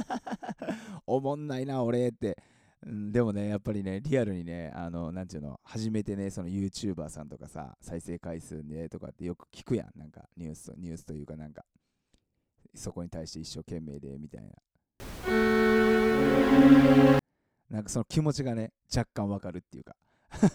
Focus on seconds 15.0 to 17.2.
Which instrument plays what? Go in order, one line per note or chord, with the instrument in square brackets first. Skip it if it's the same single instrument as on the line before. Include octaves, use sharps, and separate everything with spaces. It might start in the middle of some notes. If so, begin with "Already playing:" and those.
[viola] A3 F#4
[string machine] C#3 C4 C#4